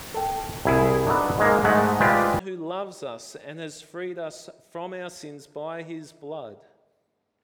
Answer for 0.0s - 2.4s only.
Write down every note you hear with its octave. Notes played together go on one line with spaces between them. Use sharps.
A4 G5
C2 E4 G#4
D4 D#4 F#4 A4 B4
G#2 G#3 A#3
G#2 G#3 A3 F#5
G#3 F4 G4 B4 C5 D5